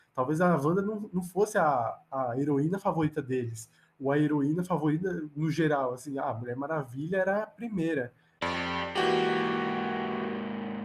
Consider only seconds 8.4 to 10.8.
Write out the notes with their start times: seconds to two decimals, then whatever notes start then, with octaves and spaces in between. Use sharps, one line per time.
8.42 F2 G4 D5
8.95 G#2 E3 A#3 F#4 G4